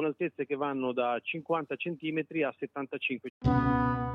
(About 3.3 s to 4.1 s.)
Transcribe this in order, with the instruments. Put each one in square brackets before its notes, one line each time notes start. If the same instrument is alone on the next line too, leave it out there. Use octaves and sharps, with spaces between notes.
[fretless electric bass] C#2 B2 F#3 C#4 [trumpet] B3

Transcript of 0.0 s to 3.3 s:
altezze che vanno da 50 cm a 75